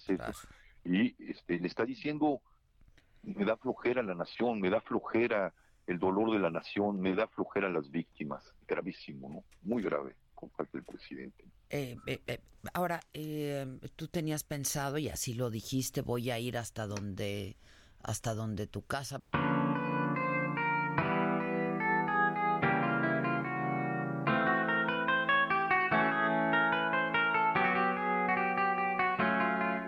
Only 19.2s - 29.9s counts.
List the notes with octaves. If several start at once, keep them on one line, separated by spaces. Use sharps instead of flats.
D3 F3 A#3 C#4 B4
B4
C5
A#4
E3 G3 B3 B4
B4
A4
G#4
G#4
C#3 E3 G3 A#3 G4
F4
E4
F4
F#4
E3 A3 C4 F4
F#4
A#4
B4
C5
C#5
G4
F#4
E3 A3 C#4 F#4
G#4
A#4
B4
C5
A#4
A4
F#3 B3 G4
F#4
G4
G#4
F#4
G4
G4
G4
F#4
F#3 A3 C#4 F4
F4
F4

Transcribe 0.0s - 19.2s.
ser. Y este, le está diciendo, me da flojera la nación, me da flojera el dolor de la nación, me da flojera las víctimas. Gravísimo, ¿no? Muy grave con parte del presidente. Eh, eh, eh, ahora, tú tenías pensado, y así lo dijiste, voy a ir hasta donde, hasta donde tu casa,